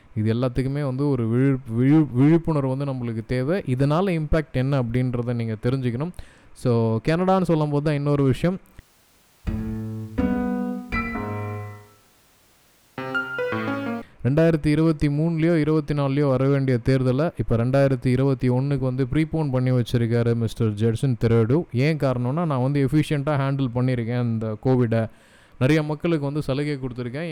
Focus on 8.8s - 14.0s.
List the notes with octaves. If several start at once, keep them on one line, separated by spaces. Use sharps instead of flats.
A2
G3 G#3 B3
A#3 E6 B6 D7
G#2
C3
F6
B4
A2
C#4
A#3